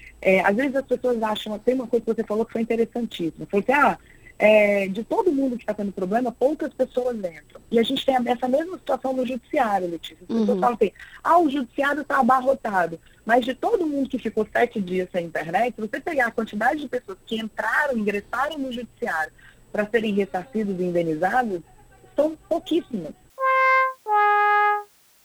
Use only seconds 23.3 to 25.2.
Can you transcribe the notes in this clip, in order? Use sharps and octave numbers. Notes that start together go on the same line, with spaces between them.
C5
G#4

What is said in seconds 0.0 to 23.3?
É, às vezes as pessoas acham, tem uma coisa que você falou que foi interessantíssima. Foi assim, ah, é, de todo mundo que está tendo problema, poucas pessoas entram. E a gente tem essa mesma situação no judiciário, Letícia. As pessoas uhum. falam assim, ah, o judiciário está abarrotado. Mas de todo mundo que ficou sete dias sem internet, se você pegar a quantidade de pessoas que entraram, ingressaram no judiciário, para serem ressarcidos e indenizados são pouquíssimas.